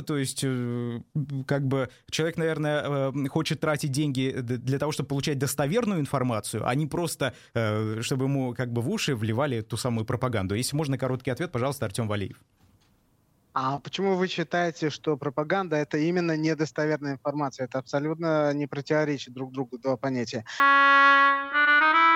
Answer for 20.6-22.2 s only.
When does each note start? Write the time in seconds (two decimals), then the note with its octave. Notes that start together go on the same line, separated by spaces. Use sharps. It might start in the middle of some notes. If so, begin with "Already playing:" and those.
Already playing: C#4
21.54 D4
21.66 D4
21.81 D#4
21.93 E4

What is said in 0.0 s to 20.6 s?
То есть, э, как бы человек, наверное, э, хочет тратить деньги для того, чтобы получать достоверную информацию, а не просто, э, чтобы ему как бы в уши вливали ту самую пропаганду. Если можно короткий ответ, пожалуйста, Артем Валеев. А почему вы считаете, что пропаганда это именно недостоверная информация? Это абсолютно не противоречит друг другу два понятия.